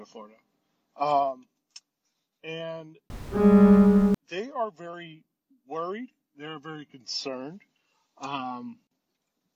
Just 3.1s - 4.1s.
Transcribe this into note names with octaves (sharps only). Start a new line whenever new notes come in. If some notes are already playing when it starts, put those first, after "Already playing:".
G3 G#3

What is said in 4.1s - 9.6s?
they are very worried. They're very concerned. Um,